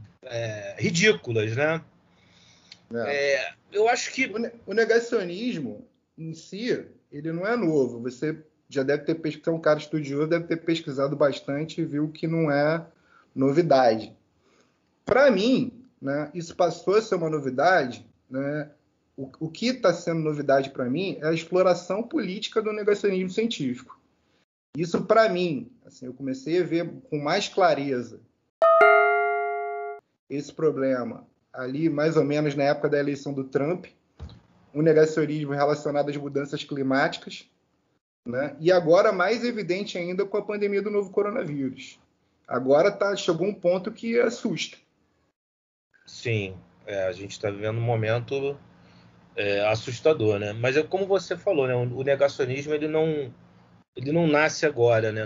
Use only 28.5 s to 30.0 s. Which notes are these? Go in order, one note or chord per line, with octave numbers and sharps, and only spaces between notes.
E5 D#6
G#4 F5 F6 C7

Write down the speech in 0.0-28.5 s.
é, ridículas, né? É. É, eu acho que. O negacionismo em si, ele não é novo. Você já deve ter pesquisado, é um cara estudioso, deve ter pesquisado bastante e viu que não é novidade. Para mim, né, isso passou a ser uma novidade. Né, o, o que está sendo novidade para mim é a exploração política do negacionismo científico. Isso, para mim, assim, eu comecei a ver com mais clareza